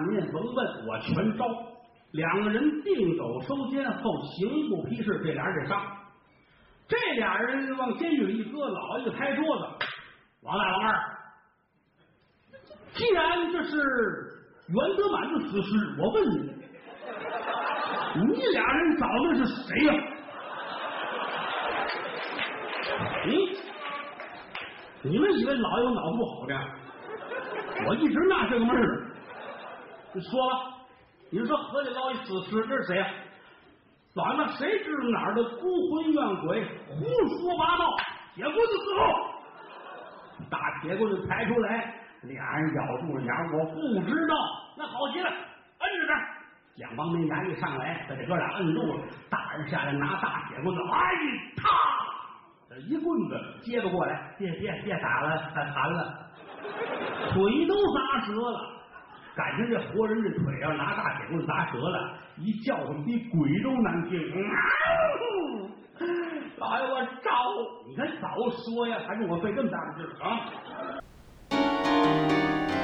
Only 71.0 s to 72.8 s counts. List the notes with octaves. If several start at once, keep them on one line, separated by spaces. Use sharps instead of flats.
C#4 D4 E4 F#4 A#4
D4 D#4 F4 A#4 G#5
D#3 G3 D#5 B5
D#4 F#4 G4 C#5 D5
F#2 C5 E5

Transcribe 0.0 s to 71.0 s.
你也甭问，我全招。两个人定走收监后，刑部批示，这俩人得上。这俩人往监狱里一搁，老爷拍桌子：“王大王二，既然这是袁德满的死尸，我问你。”你俩人找的是谁呀？你你们以为老有脑不好的？我一直纳这个闷儿。你说吧，你说河里捞一死尸，这是谁呀、老爷们，谁知道哪儿的孤魂怨鬼胡说八道？铁棍子伺候，大铁棍子抬出来，俩人咬住了牙，我不知道。那好极了，摁着这儿。蒋帮没牙一上来，把这哥俩摁住了。大人下来拿大铁棍子，哎，啪！这一棍子接不过来，别别别打了，残了，腿都砸折了。感情这活人这腿要拿大铁棍砸折了，一叫唤比鬼都难听。老爷，我招！你看早说呀，还跟我费这么大的劲儿啊？